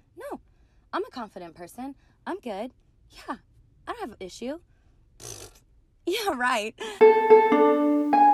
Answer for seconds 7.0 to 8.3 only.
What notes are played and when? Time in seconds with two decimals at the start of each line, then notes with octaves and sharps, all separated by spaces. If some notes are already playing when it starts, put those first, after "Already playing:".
7.01 A4
7.30 A4
7.52 D4
8.13 G#5